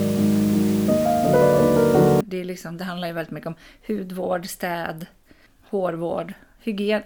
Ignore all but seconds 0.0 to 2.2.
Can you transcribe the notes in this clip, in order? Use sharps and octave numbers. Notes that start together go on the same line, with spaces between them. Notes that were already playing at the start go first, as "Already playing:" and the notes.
Already playing: G#2 D#3 F#3 D5
G#2
D#3 F#3
D#2 D#5
F5
D3 F#3 D#5
B4
D5
D5
D#2 B4
A#4
D3 F#3 F#4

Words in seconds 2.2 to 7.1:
Det, är liksom, det handlar ju väldigt mycket om hudvård, städ, hårvård, hygien.